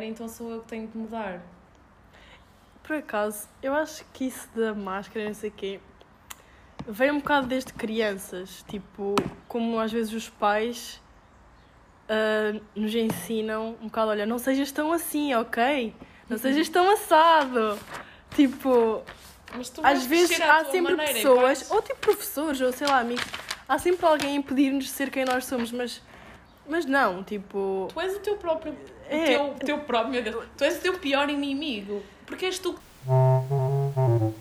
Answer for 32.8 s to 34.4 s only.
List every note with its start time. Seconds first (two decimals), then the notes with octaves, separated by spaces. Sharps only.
33.05 C3
33.50 C#3
33.59 C3
33.68 C#3
33.96 C3
34.07 A#2
34.19 A2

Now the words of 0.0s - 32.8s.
então sou eu que tenho de mudar. Por acaso, eu acho que isso da máscara, não sei o quê, vem um bocado desde crianças. Tipo, como às vezes os pais ah, nos ensinam um bocado, olha, não sejas tão assim, ok? Não sejas tão assado. Tipo, às vezes há sempre maneira pessoas, ou tipo professores, ou sei lá, amigos, há sempre alguém a impedir-nos de ser quem nós somos, mas, mas não, tipo. Tu és o teu próprio. É. teu, o teu próprio, meu Deus. Tu és o teu pior inimigo. Porque és tu que